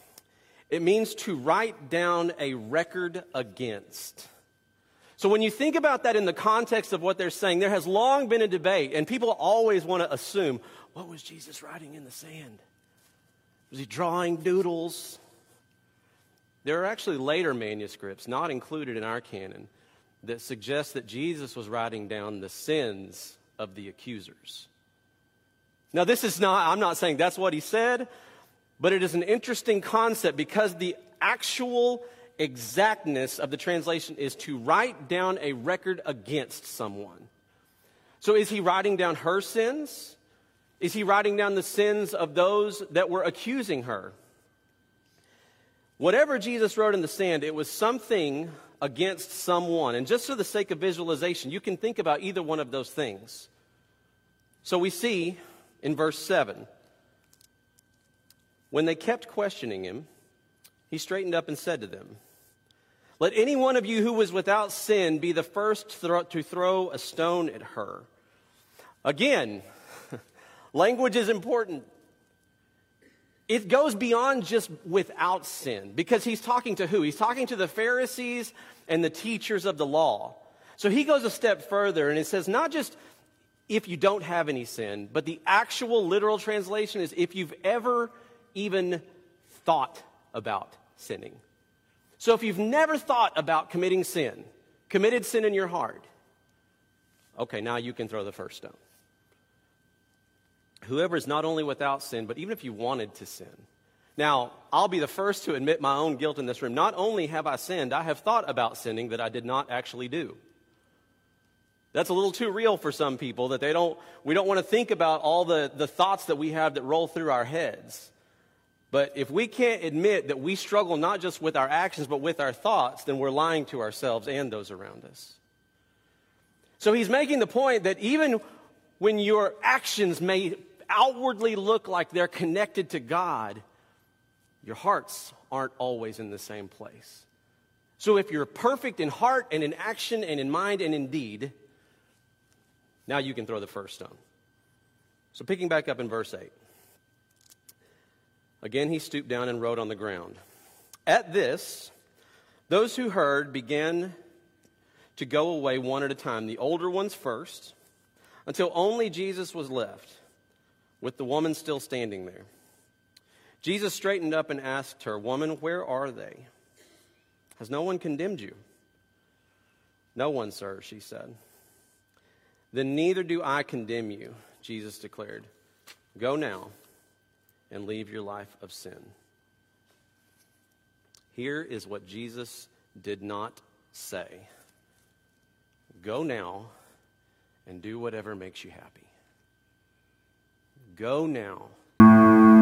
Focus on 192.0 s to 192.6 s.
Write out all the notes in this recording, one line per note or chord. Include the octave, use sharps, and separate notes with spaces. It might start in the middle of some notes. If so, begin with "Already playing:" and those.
Already playing: A2